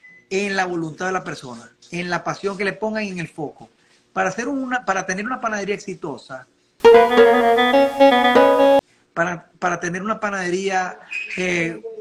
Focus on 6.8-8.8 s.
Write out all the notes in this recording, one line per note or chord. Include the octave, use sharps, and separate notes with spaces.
A#4
A#3 B4
B3
A#4 C#5
A#3
B3
A#3
B3
C#4
C#4
B3
B3
C#4 B4 D#5
C#4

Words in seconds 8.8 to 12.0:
para, para tener una panadería eh,